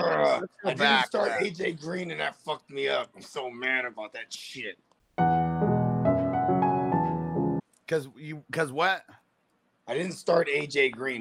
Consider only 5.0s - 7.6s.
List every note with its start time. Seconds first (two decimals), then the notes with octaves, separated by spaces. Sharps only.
5.18 E2 F#5
5.61 G#3
5.67 B2
6.05 F#2 E5
6.33 F#5
6.48 C#3 F#3
6.62 G#5
6.92 E2 A5
7.35 C#3 F3 G#3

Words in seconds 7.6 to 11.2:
because you because what? I didn't start AJ Green.